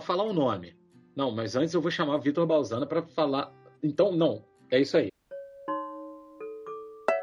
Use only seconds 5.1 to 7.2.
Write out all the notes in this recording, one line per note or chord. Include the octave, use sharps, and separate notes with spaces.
C#5
D#4 C#5 C6
A4
A4 D6
C#5 D5 E5 F#5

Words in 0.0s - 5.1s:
falar o nome. Não, mas antes eu vou chamar o Vitor Balzana para falar. Então, não, é isso aí,